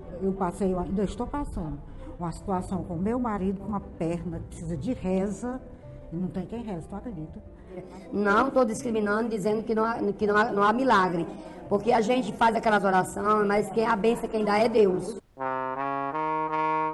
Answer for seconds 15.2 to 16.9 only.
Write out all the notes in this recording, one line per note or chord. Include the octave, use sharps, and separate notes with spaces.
C3
C#3
D#3
D#3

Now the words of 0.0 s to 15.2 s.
Eu passei, eu ainda estou passando, uma situação com meu marido com uma perna que precisa de reza, e não tem quem reza, tu acredita? Não estou discriminando, dizendo que, não há, que não, há, não há milagre. Porque a gente faz aquelas orações, mas quem a benção, quem dá é Deus.